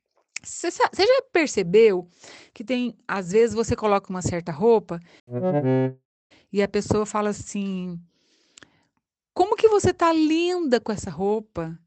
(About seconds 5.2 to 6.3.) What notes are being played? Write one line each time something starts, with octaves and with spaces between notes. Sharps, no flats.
B2
F#3
D3
C3